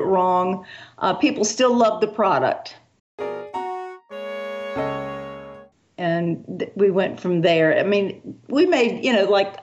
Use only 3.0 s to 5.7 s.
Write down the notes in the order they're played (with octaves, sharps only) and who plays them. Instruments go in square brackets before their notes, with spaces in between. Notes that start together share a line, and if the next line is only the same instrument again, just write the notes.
[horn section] B2 F3 A#4 [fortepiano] G#4 D5
[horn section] F#4 [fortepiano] A#5
[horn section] G#3 A#3 C#5
[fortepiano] C#2 A4 D#5